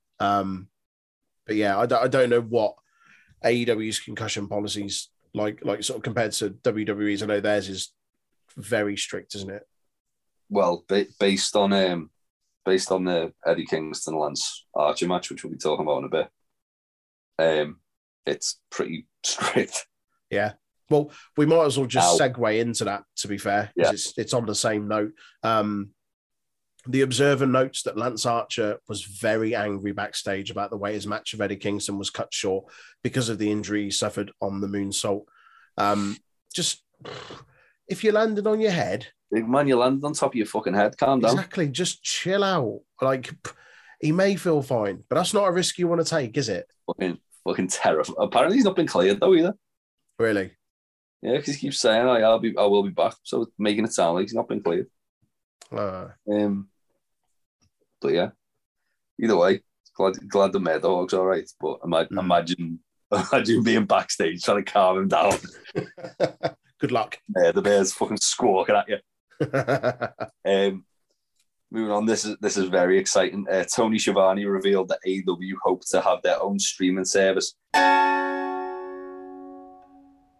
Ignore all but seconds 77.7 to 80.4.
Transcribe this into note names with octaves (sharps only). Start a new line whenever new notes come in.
C#4 F#4 A5